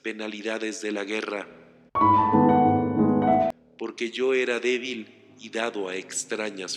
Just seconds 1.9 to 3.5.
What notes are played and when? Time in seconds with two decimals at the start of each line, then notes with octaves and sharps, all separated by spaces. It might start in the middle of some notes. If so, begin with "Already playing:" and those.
1.95 C#6
2.01 G#2 B5
2.17 A5
2.32 D#3 G#3 B3 A5
2.49 F#5
2.65 G#2
2.96 D#3 G#3 B3
3.22 F#5
3.27 E5